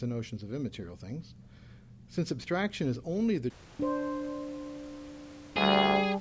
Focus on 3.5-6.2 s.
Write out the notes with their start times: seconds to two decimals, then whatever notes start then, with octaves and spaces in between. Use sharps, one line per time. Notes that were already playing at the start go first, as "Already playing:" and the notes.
3.79 D4 C5
5.57 D2 G3 G#4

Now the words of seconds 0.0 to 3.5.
the notions of immaterial things. Since abstraction is only the